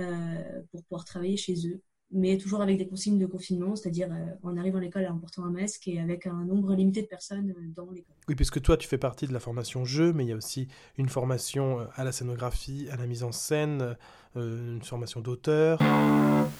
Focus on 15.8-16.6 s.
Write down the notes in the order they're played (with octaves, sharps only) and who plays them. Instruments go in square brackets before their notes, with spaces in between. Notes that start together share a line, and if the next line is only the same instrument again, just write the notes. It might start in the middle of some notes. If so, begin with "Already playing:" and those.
[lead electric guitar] D2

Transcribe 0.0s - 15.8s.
pour pouvoir travailler chez eux mais toujours avec des consignes de confinement, c'est-à-dire euh, en arrivant à l'école en portant un masque et avec un nombre limité de personnes euh, dans l'école. Oui, puisque toi, tu fais partie de la formation jeu, mais il y a aussi une formation euh, à la scénographie, à la mise en scène, une formation d'auteur.